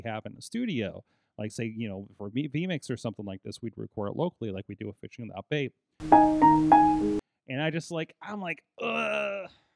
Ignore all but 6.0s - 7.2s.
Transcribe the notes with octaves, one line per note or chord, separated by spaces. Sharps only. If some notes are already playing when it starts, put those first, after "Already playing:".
Already playing: D#3
D#4 G#5
D#3 A#5
D#3 G#5
G#3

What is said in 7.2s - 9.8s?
And I just like I'm like, ugh